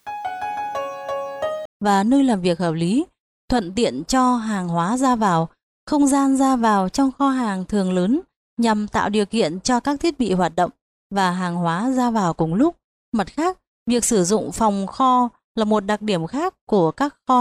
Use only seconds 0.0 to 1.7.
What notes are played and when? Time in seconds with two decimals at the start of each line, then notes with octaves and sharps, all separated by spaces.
0.07 G#5
0.25 F#5
0.41 G#5
0.57 G#5
0.75 C#5
1.09 C#5
1.42 D#5